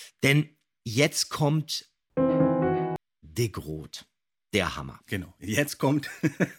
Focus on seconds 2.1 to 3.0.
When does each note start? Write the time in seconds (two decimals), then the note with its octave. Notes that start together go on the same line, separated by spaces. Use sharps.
2.17 E3 C4
2.28 D#3
2.39 E3 C4
2.62 F#4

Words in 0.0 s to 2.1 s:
Denn jetzt kommt